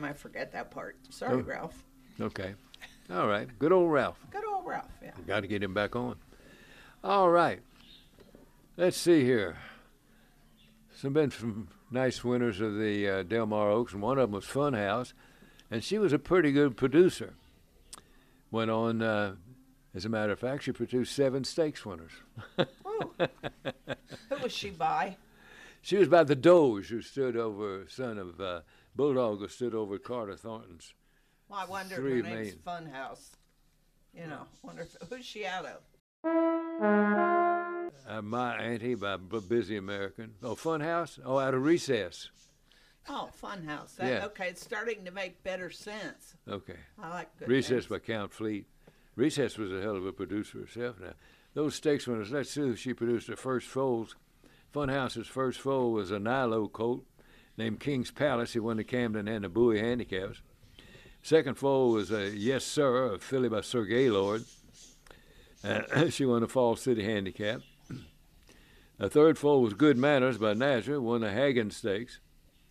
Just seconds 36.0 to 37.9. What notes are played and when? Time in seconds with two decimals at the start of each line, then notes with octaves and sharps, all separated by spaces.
36.24 E4
36.81 G#3
37.16 F4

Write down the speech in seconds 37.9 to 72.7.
Uh, my auntie by B- Busy American. Oh, Funhouse? Oh, out of Recess. Oh, Funhouse. That, Yeah. Okay, it's starting to make better sense. Okay. I like good Recess names. by Count Fleet. Recess was a hell of a producer herself. Now, those steaks winners, let's see she produced her first foals. Funhouse's first foal was a Nilo colt named King's Palace. He won the Camden and the Bowie handicaps. Second foal was a Yes Sir, a filly by Sir Gaylord. Uh, she won the Fall City handicap. A third foal was Good Manners by Nazareth, won the Hagen Stakes.